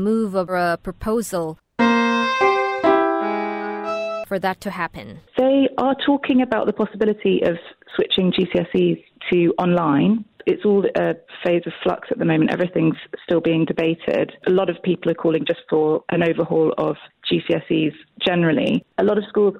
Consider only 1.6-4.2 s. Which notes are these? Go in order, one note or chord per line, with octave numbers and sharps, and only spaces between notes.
A#3 C5
G4
E4 G4
G#3
E5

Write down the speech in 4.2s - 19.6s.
for that to happen? They are talking about the possibility of switching GCSEs to online it's all a phase of flux at the moment. Everything's still being debated. A lot of people are calling just for an overhaul of GCSEs generally. A lot of schools